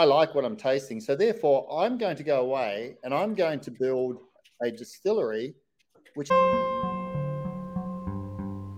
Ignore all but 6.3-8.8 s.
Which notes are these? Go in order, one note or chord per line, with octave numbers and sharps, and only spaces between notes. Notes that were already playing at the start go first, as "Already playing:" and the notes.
Already playing: F#3 C5
A#3
F#3
D3
F#3
F#3
G2
G2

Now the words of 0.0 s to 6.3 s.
like what I'm tasting. So therefore, I'm going to go away and I'm going to build a distillery, which